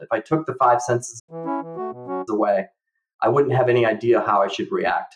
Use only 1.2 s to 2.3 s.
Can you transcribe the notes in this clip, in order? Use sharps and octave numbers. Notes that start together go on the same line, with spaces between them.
E3
C#4 E4
E3
A3 F#4
B2
F#3 C#4 F#4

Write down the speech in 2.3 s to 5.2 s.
away, I wouldn't have any idea how I should react